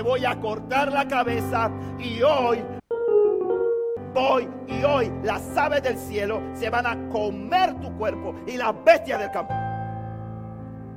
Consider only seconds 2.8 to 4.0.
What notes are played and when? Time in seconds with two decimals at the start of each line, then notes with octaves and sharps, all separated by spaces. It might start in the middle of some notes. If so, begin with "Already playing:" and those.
2.91 A#4
3.08 G#4
3.25 F#4
3.41 F#4
3.50 A#4